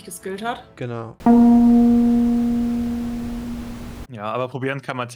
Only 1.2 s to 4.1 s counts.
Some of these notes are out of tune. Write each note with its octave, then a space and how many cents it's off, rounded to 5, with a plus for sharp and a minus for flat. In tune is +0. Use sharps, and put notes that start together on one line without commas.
A#3 +30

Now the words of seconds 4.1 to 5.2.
Ja, aber probieren kann man es